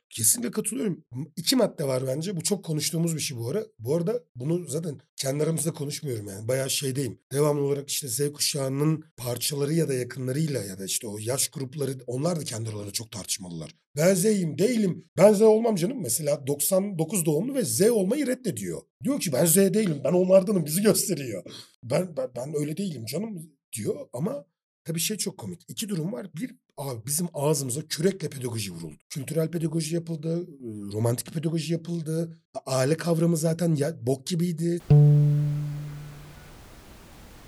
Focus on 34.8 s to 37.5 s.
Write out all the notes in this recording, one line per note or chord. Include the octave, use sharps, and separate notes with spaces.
D3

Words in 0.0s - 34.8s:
Kesinlikle katılıyorum. İki madde var bence. Bu çok konuştuğumuz bir şey bu ara. Bu arada bunu zaten kendi aramızda konuşmuyorum yani. Bayağı şeydeyim. Devamlı olarak işte Z kuşağının parçaları ya da yakınlarıyla ya da işte o yaş grupları onlar da kendi aralarında çok tartışmalılar. Ben Z'yim değilim. Ben Z olmam canım. Mesela 99 doğumlu ve Z olmayı reddediyor. Diyor ki ben Z değilim. Ben onlardanım. Bizi gösteriyor. Ben, ben, ben öyle değilim canım diyor ama Tabii şey çok komik. İki durum var. Bir, abi bizim ağzımıza kürekle pedagoji vuruldu. Kültürel pedagoji yapıldı, romantik pedagoji yapıldı. Aile kavramı zaten ya, bok gibiydi.